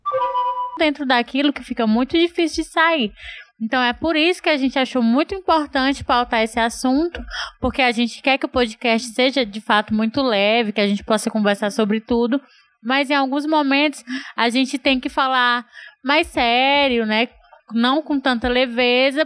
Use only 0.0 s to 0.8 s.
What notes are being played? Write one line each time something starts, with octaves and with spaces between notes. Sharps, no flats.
D6
C5
B5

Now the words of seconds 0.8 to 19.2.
dentro daquilo que fica muito difícil de sair. Então é por isso que a gente achou muito importante pautar esse assunto, porque a gente quer que o podcast seja de fato muito leve, que a gente possa conversar sobre tudo, mas em alguns momentos a gente tem que falar mais sério, né? Não com tanta leveza,